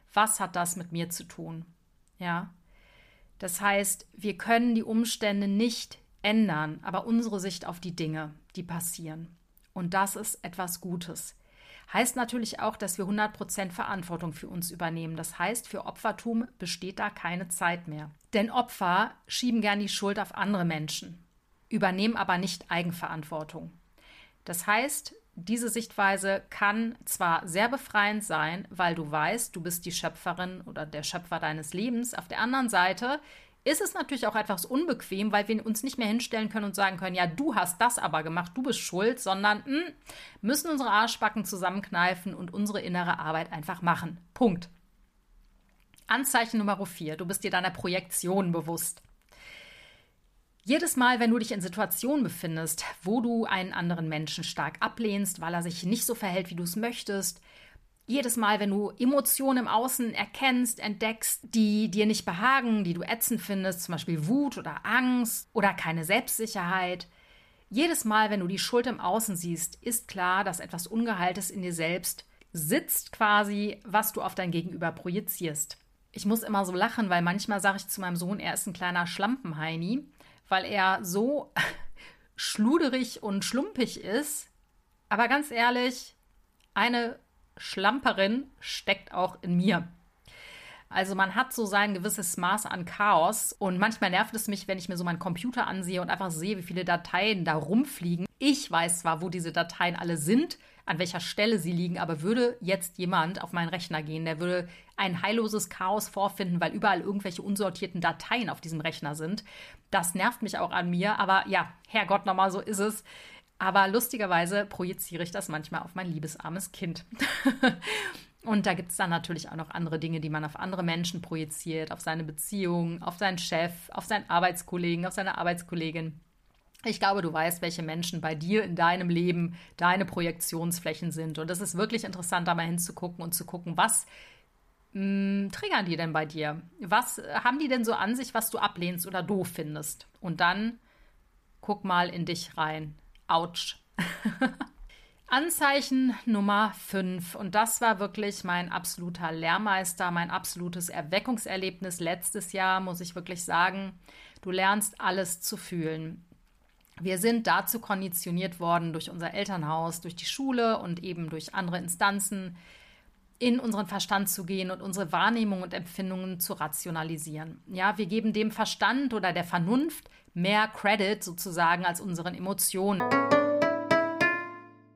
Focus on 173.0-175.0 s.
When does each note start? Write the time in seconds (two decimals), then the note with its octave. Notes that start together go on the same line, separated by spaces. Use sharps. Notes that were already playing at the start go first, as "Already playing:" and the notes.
Already playing: A2 F3 A3 B3
173.11 C#4
173.31 D4
173.62 E4
173.91 E4
174.21 F4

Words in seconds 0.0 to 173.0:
was hat das mit mir zu tun? Ja. Das heißt, wir können die Umstände nicht ändern, aber unsere Sicht auf die Dinge, die passieren. Und das ist etwas Gutes. Heißt natürlich auch, dass wir 100% Verantwortung für uns übernehmen. Das heißt, für Opfertum besteht da keine Zeit mehr. Denn Opfer schieben gern die Schuld auf andere Menschen, übernehmen aber nicht Eigenverantwortung. Das heißt, diese Sichtweise kann zwar sehr befreiend sein, weil du weißt, du bist die Schöpferin oder der Schöpfer deines Lebens. Auf der anderen Seite ist es natürlich auch etwas unbequem, weil wir uns nicht mehr hinstellen können und sagen können, ja, du hast das aber gemacht, du bist schuld, sondern mh, hm, müssen unsere Arschbacken zusammenkneifen und unsere innere Arbeit einfach machen. Punkt. Anzeichen Nummer vier. Du bist dir deiner Projektion bewusst. Jedes Mal, wenn du dich in Situationen befindest, wo du einen anderen Menschen stark ablehnst, weil er sich nicht so verhält, wie du es möchtest, jedes Mal, wenn du Emotionen im Außen erkennst, entdeckst, die dir nicht behagen, die du ätzend findest, zum Beispiel Wut oder Angst oder keine Selbstsicherheit, jedes Mal, wenn du die Schuld im Außen siehst, ist klar, dass etwas Ungeheiltes in dir selbst sitzt quasi, was du auf dein Gegenüber projizierst. Ich muss immer so lachen, weil manchmal sage ich zu meinem Sohn, er ist ein kleiner Schlampenheini, weil er so schluderig und schlumpig ist. Aber ganz ehrlich, eine Schlamperin steckt auch in mir. Also man hat so sein gewisses Maß an Chaos und manchmal nervt es mich, wenn ich mir so meinen Computer ansehe und einfach sehe, wie viele Dateien da rumfliegen. Ich weiß zwar, wo diese Dateien alle sind, an welcher Stelle sie liegen, aber würde jetzt jemand auf meinen Rechner gehen, der würde ein heilloses Chaos vorfinden, weil überall irgendwelche unsortierten Dateien auf diesem Rechner sind. Das nervt mich auch an mir, aber ja, Herrgott, nochmal so ist es. Aber lustigerweise projiziere ich das manchmal auf mein liebesarmes Kind. Und da gibt es dann natürlich auch noch andere Dinge, die man auf andere Menschen projiziert, auf seine Beziehung, auf seinen Chef, auf seinen Arbeitskollegen, auf seine Arbeitskollegin. Ich glaube, du weißt, welche Menschen bei dir in deinem Leben deine Projektionsflächen sind. Und es ist wirklich interessant, da mal hinzugucken und zu gucken, was mh, hm, triggern die denn bei dir? Was haben die denn so an sich, was du ablehnst oder doof findest? Und dann guck mal in dich rein. Autsch. Anzeichen Nummer 5. Und das war wirklich mein absoluter Lehrmeister, mein absolutes Erweckungserlebnis letztes Jahr, muss ich wirklich sagen. Du lernst alles zu fühlen. Wir sind dazu konditioniert worden durch unser Elternhaus, durch die Schule und eben durch andere Instanzen, in unseren Verstand zu gehen und unsere Wahrnehmung und Empfindungen zu rationalisieren. Ja, wir geben dem Verstand oder der Vernunft mehr Credit sozusagen als unseren Emotionen.